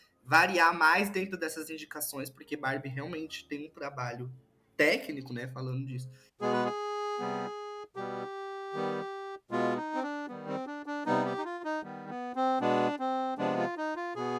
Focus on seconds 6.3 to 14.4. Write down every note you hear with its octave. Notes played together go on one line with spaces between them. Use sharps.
B2 G#3 B3 G#4
B4
G#4
C3 G3 B3
B2 G3 B3 G4
D#3 G3 B3
B2 G#3 B3 F4
D#4
C4
D4
D#3 G3 B3
C4
D4
D4
C3 G3 B3 D#4
G4
D#4
F4
D#4
D#3 G3 B3
B3
C4
B2 G#3 B3 D4
C4
C3 F3 G#3 B3 D4
F4
D#4
F4
B2 B3 G#4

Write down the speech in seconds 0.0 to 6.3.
variar mais dentro dessas indicações, porque Barbie realmente tem um trabalho técnico, né? Falando disso,